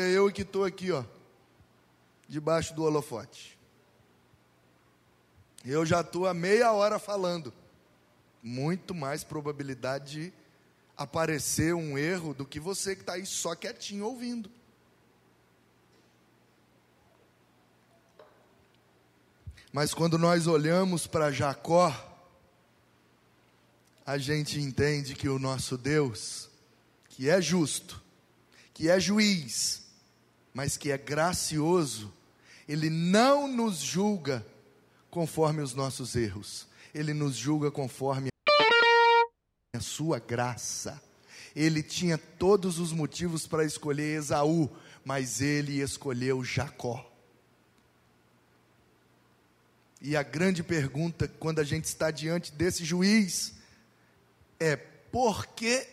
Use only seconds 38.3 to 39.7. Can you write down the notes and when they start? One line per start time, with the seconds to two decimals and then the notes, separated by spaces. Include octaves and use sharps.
38.48 D5
38.60 A4
38.71 A#4
38.82 A#4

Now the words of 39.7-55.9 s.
a sua graça. Ele tinha todos os motivos para escolher Esaú, mas ele escolheu Jacó. E a grande pergunta, quando a gente está diante desse juiz, é: por que